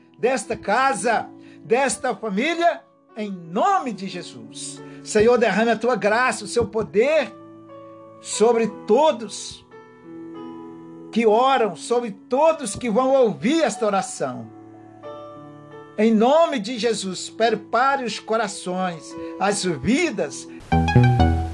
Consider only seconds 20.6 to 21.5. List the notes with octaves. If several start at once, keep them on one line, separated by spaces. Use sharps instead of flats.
E2 G5
G#5
B2
G5
E2 F#5